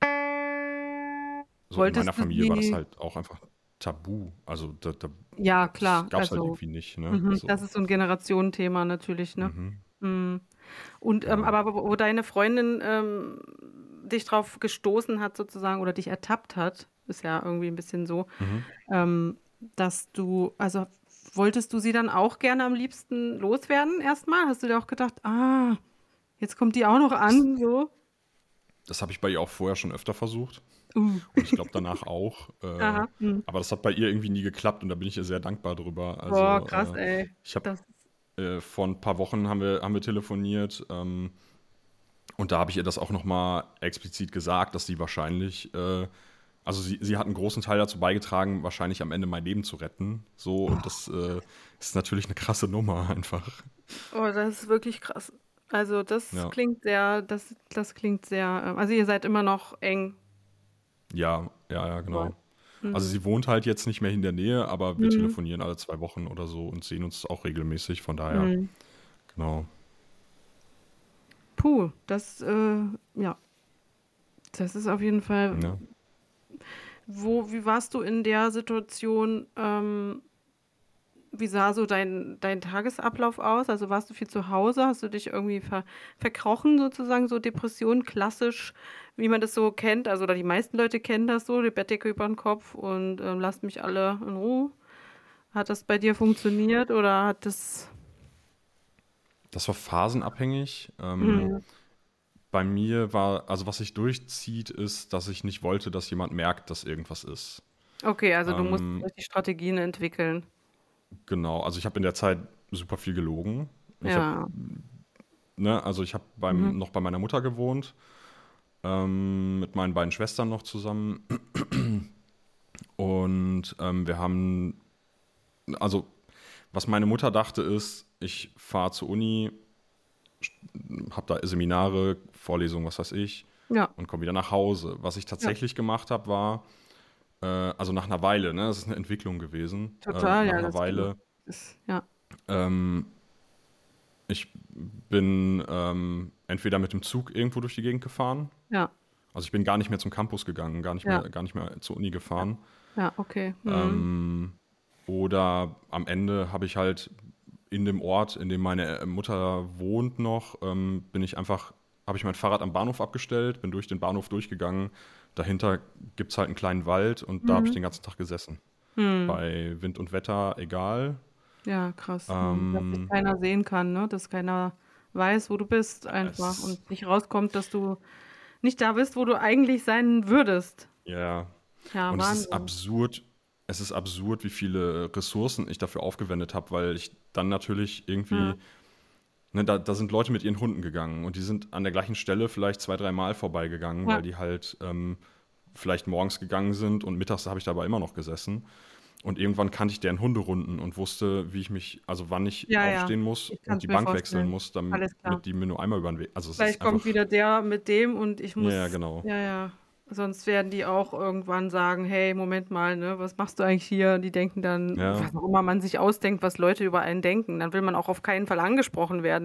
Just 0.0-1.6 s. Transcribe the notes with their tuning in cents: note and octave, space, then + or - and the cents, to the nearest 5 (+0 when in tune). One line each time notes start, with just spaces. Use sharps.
D4 -40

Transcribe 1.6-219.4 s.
so Wolltest in meiner Familie war das halt auch einfach tabu. Also da, da ja, klar. Gab es halt also, halt irgendwie nicht. Ne? Mhm, also. Das ist so ein Generationenthema natürlich. Ne? Mhm. Mhm. Und ähm, ja. aber wo deine Freundin ähm, dich drauf gestoßen hat sozusagen oder dich ertappt hat, ist ja irgendwie ein bisschen so, mhm. ähm, dass du, also wolltest du sie dann auch gerne am liebsten loswerden erstmal? Hast du dir auch gedacht, ah, jetzt kommt die auch noch an, so? Das habe ich bei ihr auch vorher schon öfter versucht. Uh. Und ich glaube danach auch. Äh, hm. Aber das hat bei ihr irgendwie nie geklappt und da bin ich ihr sehr dankbar drüber. Also, Boah, krass, äh, ey. Ich habe äh, vor ein paar Wochen haben wir, haben wir telefoniert ähm, und da habe ich ihr das auch nochmal explizit gesagt, dass sie wahrscheinlich äh, also sie, sie hat einen großen Teil dazu beigetragen, wahrscheinlich am Ende mein Leben zu retten. So, und das äh, ist natürlich eine krasse Nummer einfach. Oh, das ist wirklich krass. Also das ja. klingt sehr, das, das klingt sehr, äh, also ihr seid immer noch eng. Ja, ja, ja, genau. Mhm. Also sie wohnt halt jetzt nicht mehr in der Nähe, aber wir mhm. telefonieren alle zwei Wochen oder so und sehen uns auch regelmäßig, von daher. Mhm. Genau. Puh, das, äh, ja. Das ist auf jeden Fall. Ja. Wo, wie warst du in der Situation? Ähm, wie sah so dein, dein Tagesablauf aus? Also warst du viel zu Hause? Hast du dich irgendwie ver, verkrochen sozusagen, so Depression klassisch, wie man das so kennt? Also oder die meisten Leute kennen das so, die Bettdecke über den Kopf und ähm, lasst mich alle in Ruhe. Hat das bei dir funktioniert oder hat das... Das war phasenabhängig. Ähm, mhm. Bei mir war, also was sich durchzieht, ist, dass ich nicht wollte, dass jemand merkt, dass irgendwas ist. Okay, also du ähm, musst die Strategien entwickeln. Genau, also ich habe in der Zeit super viel gelogen. Ich ja. Hab, ne, also ich habe mhm. noch bei meiner Mutter gewohnt, ähm, mit meinen beiden Schwestern noch zusammen. Und ähm, wir haben, also was meine Mutter dachte ist, ich fahre zur Uni, habe da Seminare, Vorlesungen, was weiß ich, ja. und komme wieder nach Hause. Was ich tatsächlich ja. gemacht habe, war, äh, also nach einer Weile, ne? Das ist eine Entwicklung gewesen. Total, äh, nach ja. Einer Weile. Ist, ja. Ähm, ich bin ähm, entweder mit dem Zug irgendwo durch die Gegend gefahren. Ja. Also ich bin gar nicht mehr zum Campus gegangen, gar nicht, ja. mehr, gar nicht mehr zur Uni gefahren. Ja, okay. Mhm. Ähm, oder am Ende habe ich halt in dem Ort, in dem meine Mutter wohnt noch, ähm, bin ich einfach, habe ich mein Fahrrad am Bahnhof abgestellt, bin durch den Bahnhof durchgegangen, dahinter gibt es halt einen kleinen Wald und mhm. da habe ich den ganzen Tag gesessen. Mhm. Bei Wind und Wetter egal. Ja, krass. Ähm, dass dich keiner sehen kann, ne? dass keiner weiß, wo du bist einfach und nicht rauskommt, dass du nicht da bist, wo du eigentlich sein würdest. Ja. ja und Wahnsinn. es ist absurd, es ist absurd, wie viele Ressourcen ich dafür aufgewendet habe, weil ich dann natürlich irgendwie ja. Ne, da, da, sind Leute mit ihren Hunden gegangen und die sind an der gleichen Stelle vielleicht zwei, drei Mal vorbeigegangen, ja. weil die halt ähm, vielleicht morgens gegangen sind und mittags habe ich dabei immer noch gesessen. Und irgendwann kannte ich deren Hunderunden und wusste, wie ich mich, also wann ich ja, aufstehen ja. muss und die Bank vorstellen. wechseln muss, damit die mir nur einmal über den Weg. Also Vielleicht kommt wieder der mit dem und ich muss. Ja, genau. Ja, ja. Sonst werden die auch irgendwann sagen, hey, Moment mal, ne, was machst du eigentlich hier? Die denken dann, ja. was auch immer man sich ausdenkt, was Leute über einen denken. Dann will man auch auf keinen Fall angesprochen werden.